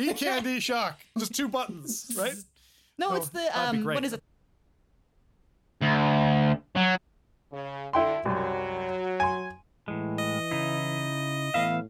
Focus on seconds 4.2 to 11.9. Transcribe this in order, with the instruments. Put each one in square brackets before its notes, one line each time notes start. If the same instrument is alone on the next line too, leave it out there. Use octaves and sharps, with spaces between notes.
[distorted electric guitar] D2
F#3
[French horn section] C#3
[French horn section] D3 [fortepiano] E4 G5 C6
[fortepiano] C2 F#2 [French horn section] F#3
[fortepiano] G#5 C6
[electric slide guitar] A2 G#3 [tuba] E3
[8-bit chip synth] D#5
[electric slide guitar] C#3 D#4 E4
[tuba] A2 [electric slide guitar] E3 B3 E5 [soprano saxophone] F5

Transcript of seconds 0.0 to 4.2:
Eat candy, shock. Just two buttons, right? No, Oh, it's the um, what is it?